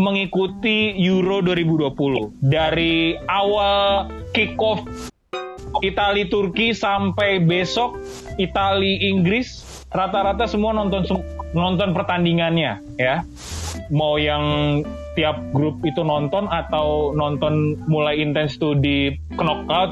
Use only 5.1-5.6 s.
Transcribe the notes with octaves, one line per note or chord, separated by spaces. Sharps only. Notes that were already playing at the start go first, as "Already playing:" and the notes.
F#4 C5 D#6